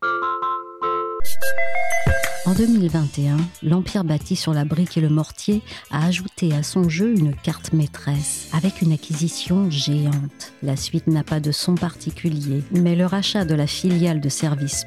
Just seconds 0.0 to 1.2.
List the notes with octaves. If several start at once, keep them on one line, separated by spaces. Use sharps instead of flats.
F4 A4 C5 D6 F6
C6 E6
C6 E6
F4 A4 C5 C6 E6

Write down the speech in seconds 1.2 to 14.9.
En 2021, l'Empire bâti sur la brique et le mortier a ajouté à son jeu une carte maîtresse avec une acquisition géante. La suite n'a pas de son particulier, mais le rachat de la filiale de services